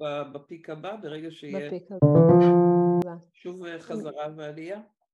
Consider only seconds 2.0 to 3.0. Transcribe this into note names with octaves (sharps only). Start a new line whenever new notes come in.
D3
E3
F3